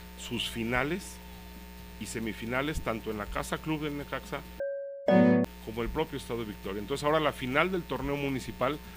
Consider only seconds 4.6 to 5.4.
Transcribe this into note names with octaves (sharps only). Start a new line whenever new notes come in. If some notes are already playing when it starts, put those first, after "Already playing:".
Already playing: C#5
A2 F#3 B3 D5